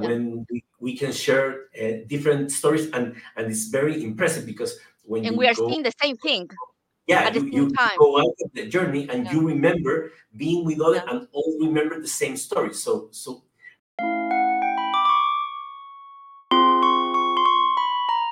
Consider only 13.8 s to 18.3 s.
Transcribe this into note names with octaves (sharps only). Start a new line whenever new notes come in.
A3 C#4 E4 F5
F#5
G5
B5
D6
D6
C#6
C4 F4 G#4 C6
C#6
C#6
C6
C#6
B5
A#5